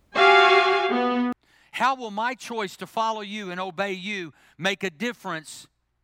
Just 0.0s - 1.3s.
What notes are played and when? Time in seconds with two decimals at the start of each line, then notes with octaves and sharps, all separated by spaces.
0.16 F#4 G4 F5 G#5
0.91 B3